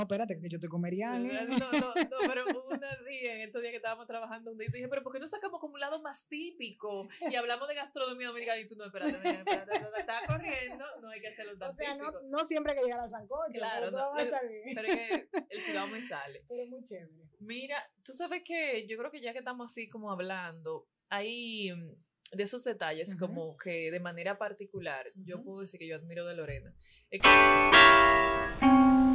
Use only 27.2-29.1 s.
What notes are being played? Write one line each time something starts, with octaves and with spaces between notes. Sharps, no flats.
D4 G4 A4 B4 C#5 E5
E4 G4 A#4 C#5 E5 F5
C4 C#4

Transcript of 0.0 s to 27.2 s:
espérate, que yo con Meriani. No, no, no, no, pero un día, en estos días que estábamos trabajando, un día, dije, pero ¿por qué no sacamos como un lado más típico? Y hablamos de gastronomía dominicana y tú, no, espérate, espérate, espérate, está corriendo, no hay que hacerlo tan O sea, típico. no, no siempre hay que llegar al sancocho, claro, pero no, todo va a estar bien. Pero es que el ciudad me sale. Pero muy chévere. Mira, tú sabes que yo creo que ya que estamos así como hablando, hay de esos detalles, uh -huh. como que de manera particular, uh -huh. yo puedo decir que yo admiro de Lorena, es